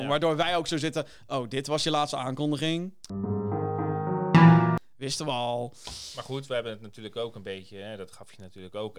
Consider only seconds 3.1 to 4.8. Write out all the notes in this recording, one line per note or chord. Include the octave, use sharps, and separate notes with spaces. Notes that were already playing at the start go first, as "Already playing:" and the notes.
Already playing: G2
G#2
D#3
D#3
F#3
A#2 E3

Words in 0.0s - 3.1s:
Ja. Waardoor wij ook zo zitten. Oh, dit was je laatste aankondiging.